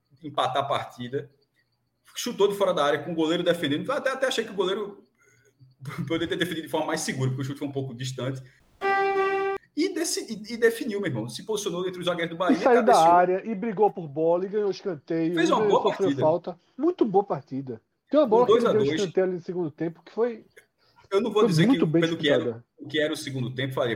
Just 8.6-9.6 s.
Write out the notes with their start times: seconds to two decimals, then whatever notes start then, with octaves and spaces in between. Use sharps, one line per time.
8.82 G4
9.16 G4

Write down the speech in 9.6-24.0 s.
E, e, e definiu, meu irmão. Se posicionou entre os zagueiros do Bahia. E saiu da área e brigou por bola e ganhou escanteio. Fez uma boa partida. Falta. Muito boa partida. Tem uma bola que ele deu escanteio ali no segundo tempo que foi. Eu não vou dizer que pelo que era, o que era o segundo tempo, falei,